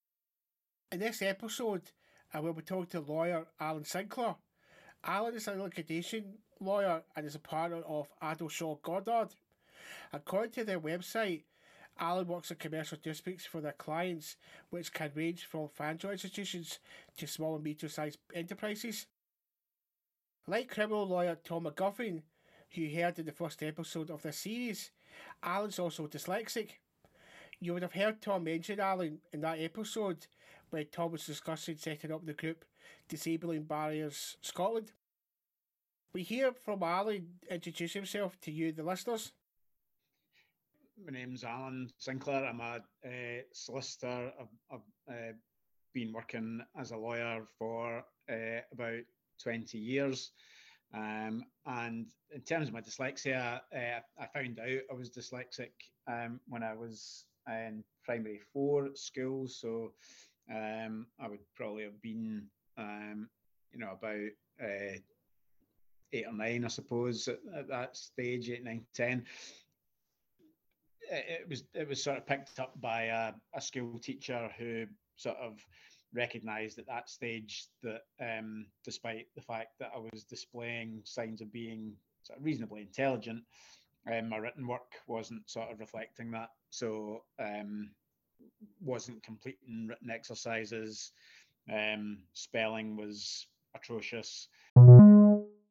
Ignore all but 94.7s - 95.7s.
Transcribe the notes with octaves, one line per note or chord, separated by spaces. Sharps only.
B2
B2
G#3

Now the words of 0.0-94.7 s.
In this episode, I will be talking to lawyer Alan Sinclair. Alan is a litigation lawyer and is a partner of Addleshaw Goddard. According to their website, Alan works on commercial disputes for their clients, which can range from financial institutions to small and medium sized enterprises. Like criminal lawyer Tom McGuffin, who you heard in the first episode of this series, Alan's also dyslexic. You would have heard Tom mention Alan in that episode when Tom was discussing setting up the group Disabling Barriers Scotland. We hear from Alan introduce himself to you, the listeners. My name's Alan Sinclair. I'm a uh, solicitor. I've, I've uh, been working as a lawyer for uh, about 20 years. Um, and in terms of my dyslexia, uh, I found out I was dyslexic um, when I was in primary four at school. So um, I would probably have been, um, you know, about uh, eight or nine, I suppose, at, at, that stage, eight, nine, ten. It, was it was sort of picked up by a, a school teacher who sort of recognised at that stage that um, despite the fact that I was displaying signs of being sort of reasonably intelligent, um, my written work wasn't sort of reflecting that. So um, wasn't completing written exercises. Um, spelling was atrocious.